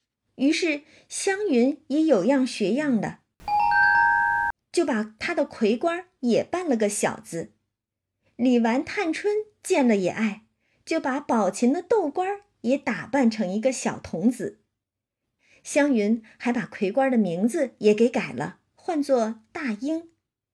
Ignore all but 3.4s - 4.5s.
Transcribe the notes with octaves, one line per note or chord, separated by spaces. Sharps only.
G#5
A#5
G6
G#6
A#5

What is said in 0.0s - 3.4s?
于是湘云也有样学样的，